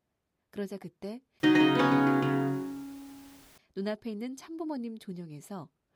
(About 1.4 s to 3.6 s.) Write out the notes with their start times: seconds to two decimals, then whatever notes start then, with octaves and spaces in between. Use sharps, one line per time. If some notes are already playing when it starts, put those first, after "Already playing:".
1.43 F#3 D#4 D#5
1.55 C#3 D#4 D#5
1.75 B3 C#4 C#5
1.91 C#3
2.07 F#3
2.22 C#3